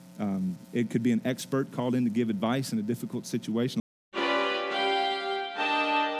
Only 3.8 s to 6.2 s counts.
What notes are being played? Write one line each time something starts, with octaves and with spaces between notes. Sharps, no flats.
C#4 F4 G4 B4 D5
G4 F5 G5
D4 A#4 D#5 G5 A5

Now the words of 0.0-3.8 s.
Um, it could be an expert called in to give advice in a difficult situation,